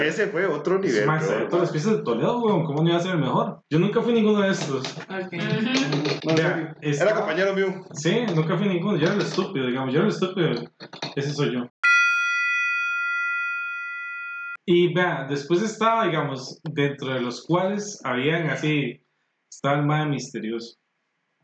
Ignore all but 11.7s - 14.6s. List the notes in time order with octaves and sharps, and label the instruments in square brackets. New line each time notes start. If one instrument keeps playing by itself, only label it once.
[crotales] F6 B6 D#7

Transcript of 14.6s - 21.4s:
Y vea, después estaba, digamos, dentro de los cuales habían así, estaba el mae misterioso.